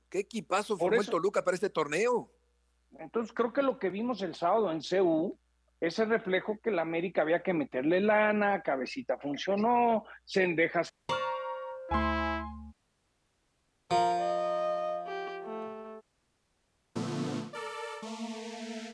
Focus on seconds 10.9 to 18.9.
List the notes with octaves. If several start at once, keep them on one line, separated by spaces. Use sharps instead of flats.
C5 D5 A5 A#5 C#6 F6
D2 A3 E4 G#5 C6
F3 A#4
D#5
G4
A3
A#2 D3 F3 A3 B3
A4 A#4 D5
A3 A#3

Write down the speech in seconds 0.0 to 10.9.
¿Qué equipazo formó el Toluca para este torneo? Entonces creo que lo que vimos el sábado en CU es el reflejo que la América había que meterle lana, Cabecita funcionó, Cendejas